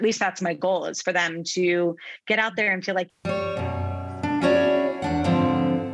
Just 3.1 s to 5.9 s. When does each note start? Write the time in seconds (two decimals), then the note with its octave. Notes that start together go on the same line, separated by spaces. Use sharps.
3.25 G3 C#5
3.57 F#2 B2
4.23 D4
4.41 C#4 E4 F#4 G#4 C#5 D5
5.02 E2 D4 F#5
5.24 G#2 D3 E3 F3 C4